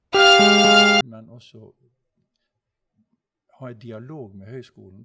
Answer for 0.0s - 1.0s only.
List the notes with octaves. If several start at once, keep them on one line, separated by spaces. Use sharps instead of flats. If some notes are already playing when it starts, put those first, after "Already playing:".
G4 F5 F6
G#3
G#3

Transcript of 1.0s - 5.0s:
men også ha en dialog med høyskolen